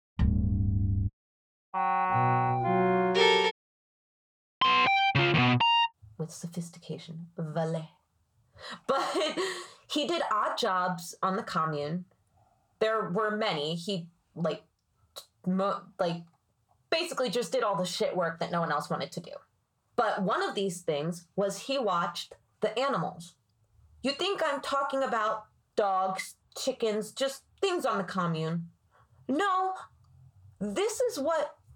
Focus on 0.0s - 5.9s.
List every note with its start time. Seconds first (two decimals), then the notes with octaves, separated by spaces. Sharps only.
0.19 D1 G2
1.75 F#3 G5
2.10 B2 G5
2.64 F#3 F4
3.14 G4 A4 A#4
4.62 B3 C6
4.87 G5
5.15 C#3 F4
5.34 D#2 B2
5.61 A#5